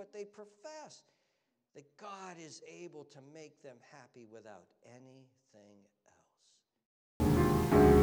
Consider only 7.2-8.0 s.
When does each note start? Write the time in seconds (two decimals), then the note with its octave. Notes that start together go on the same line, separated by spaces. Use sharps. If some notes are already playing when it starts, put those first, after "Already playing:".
Already playing: E1 D#2 D3
7.37 F4 G4
7.71 E1 D2 C#3 F3 G#3 F#4